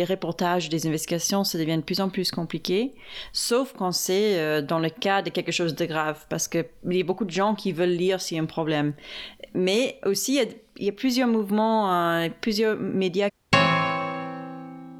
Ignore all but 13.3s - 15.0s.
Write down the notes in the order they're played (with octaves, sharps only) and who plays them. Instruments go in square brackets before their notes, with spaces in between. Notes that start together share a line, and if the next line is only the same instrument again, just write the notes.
[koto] E3 C4 C#5